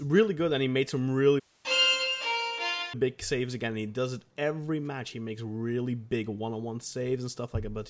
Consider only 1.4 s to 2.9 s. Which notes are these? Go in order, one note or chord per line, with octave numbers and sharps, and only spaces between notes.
C5 F6
A#4
F4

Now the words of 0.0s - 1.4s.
really good, and he made some really